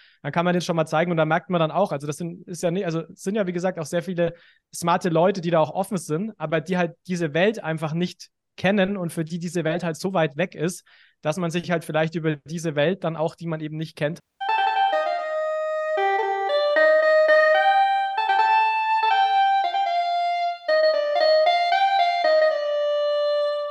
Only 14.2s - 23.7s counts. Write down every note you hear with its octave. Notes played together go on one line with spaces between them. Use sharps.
G5
A5
G5
A5
G5
D#5
F5
D#5
G4
A4
G4
D5
D#5
D#5
D#5
G5
A5
G5
A5
A5
G5
F5
G5
F5
D#5
D#5
D5
F5
D#5
F5
G5
F5
D#5
D#5
D5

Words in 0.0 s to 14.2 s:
dann kann man den schon mal zeigen und da merkt man dann auch, also das sind, ist ja nicht, also sind ja wie gesagt auch sehr viele smarte Leute, die da auch offen sind, aber die halt diese Welt einfach nicht kennen und für die diese Welt halt so weit weg ist, dass man sich halt vielleicht über diese Welt dann auch, die man eben nicht kennt,